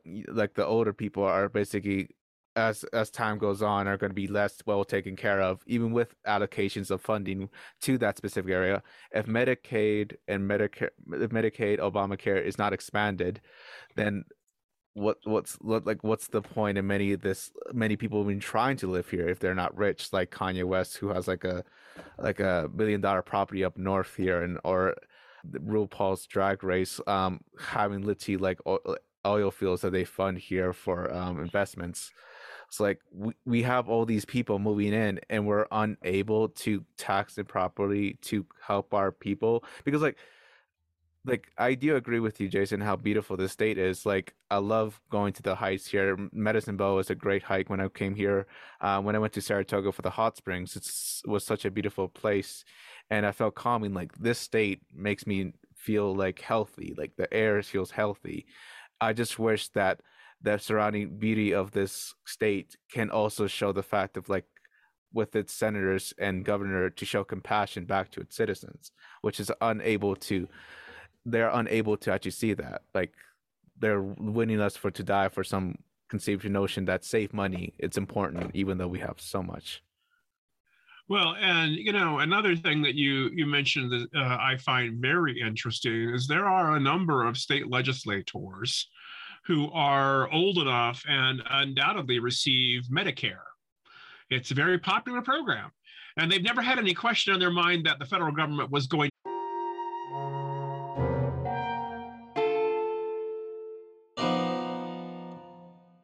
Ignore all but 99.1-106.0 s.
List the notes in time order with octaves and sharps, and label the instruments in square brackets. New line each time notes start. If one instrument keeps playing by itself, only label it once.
[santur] F4 G4 [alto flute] A#5
[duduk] C#3 [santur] G4 F5
[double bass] E2 C3 [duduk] F3 [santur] C#4 A#4 B5
[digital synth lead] A#3 [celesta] F#5 [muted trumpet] G5 [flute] A#5
[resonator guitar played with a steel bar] F4 A4
[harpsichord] F3 B3 D#4 F4 A#4 D5